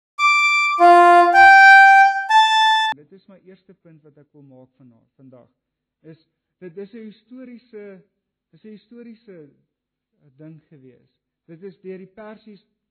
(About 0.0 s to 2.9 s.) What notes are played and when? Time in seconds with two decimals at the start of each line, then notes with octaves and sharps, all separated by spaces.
0.19 D6
0.80 F4
1.34 G5
2.30 A5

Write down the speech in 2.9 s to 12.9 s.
Dit is my eerste punt wat ek wil maak vanaand, vandag. Is dit is 'n historiese is 'n historiese ding gewees. Dit is deur die Persies